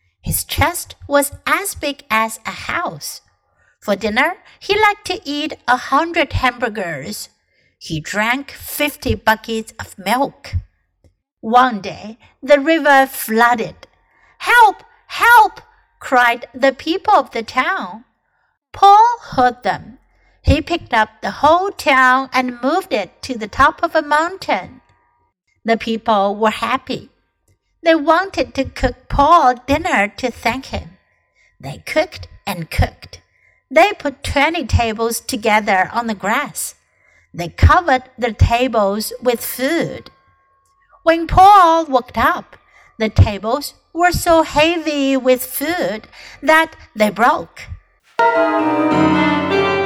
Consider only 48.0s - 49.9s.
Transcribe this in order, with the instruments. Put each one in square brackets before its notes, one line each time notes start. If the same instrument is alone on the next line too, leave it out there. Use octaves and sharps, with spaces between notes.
[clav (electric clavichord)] A#4 [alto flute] E5
[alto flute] D#4 [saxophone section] G#4 [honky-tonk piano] C6
[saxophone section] B2 B3 D4 [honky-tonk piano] E7
[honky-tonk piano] F#2 D3
[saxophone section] D4
A2 C#3 G4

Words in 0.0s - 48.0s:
His chest was as big as a house. For dinner, he liked to eat a hundred hamburgers. He drank fifty buckets of milk. One day, the river flooded. Help! Help! cried the people of the town. Paul heard them. He picked up the whole town and moved it to the top of a mountain. The people were happy. They wanted to cook Paul dinner to thank him. They cooked and cooked. They put 20 tables together on the grass. They covered the tables with food. When Paul walked up, the tables were so heavy with food that they broke.